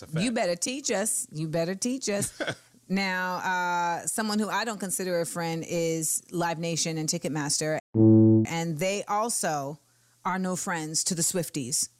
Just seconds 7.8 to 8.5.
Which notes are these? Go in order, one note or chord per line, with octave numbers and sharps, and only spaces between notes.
A2